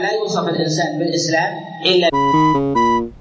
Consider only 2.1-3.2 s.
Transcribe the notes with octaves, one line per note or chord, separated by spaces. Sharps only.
C#3 B5
D#3
C#3
A#2 B5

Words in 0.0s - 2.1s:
لا يوصف الإنسان بالإسلام إلا